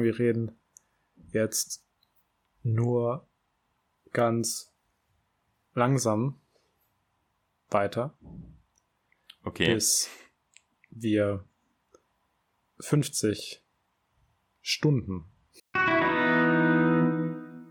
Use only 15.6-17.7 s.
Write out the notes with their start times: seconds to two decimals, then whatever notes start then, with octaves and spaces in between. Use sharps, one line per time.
15.75 F#4
15.88 E4
16.01 E3 B3 D#4